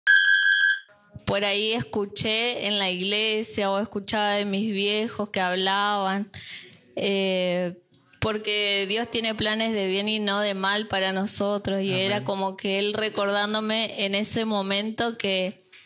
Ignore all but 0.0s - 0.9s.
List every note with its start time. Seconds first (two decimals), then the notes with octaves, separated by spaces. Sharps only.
0.07 G6 G#6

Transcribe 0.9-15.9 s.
por ahí escuché en la iglesia o escuchaba de mis viejos que hablaban. Eh, porque Dios tiene planes de bien y no de mal para nosotros. Y era como que Él recordándome en ese momento que